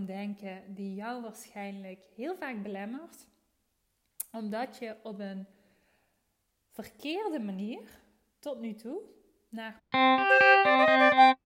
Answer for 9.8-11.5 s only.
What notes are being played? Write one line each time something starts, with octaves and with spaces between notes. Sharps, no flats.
C4
G4
C5
G4
C4 D5
D5
D#5
C4
D5
C4
G5